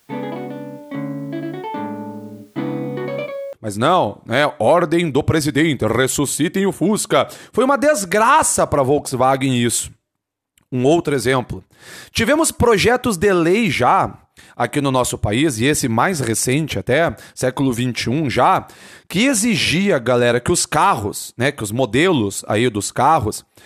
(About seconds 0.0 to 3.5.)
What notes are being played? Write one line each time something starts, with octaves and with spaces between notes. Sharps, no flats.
C#3 G#3 B3 D4 A4
G#4
E4
F#4
D4
D3 A3 C#4
E4
E4
F#4
A4
A2 G#3 D4
C#3 G#3 B3 D4 E4
F#4
C#5
D5
C#5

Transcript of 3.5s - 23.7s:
Mas não, né? Ordem do presidente, ressuscitem o Fusca. Foi uma desgraça para a Volkswagen isso. Um outro exemplo. Tivemos projetos de lei já aqui no nosso país, e esse mais recente até, século 21 já, que exigia, galera, que os carros, né, que os modelos aí dos carros